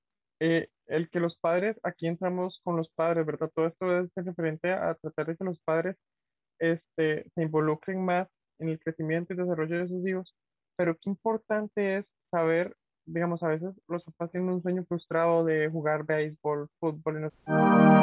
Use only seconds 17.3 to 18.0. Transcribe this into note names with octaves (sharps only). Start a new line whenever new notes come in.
D#3 G3 A#3 D#4 G5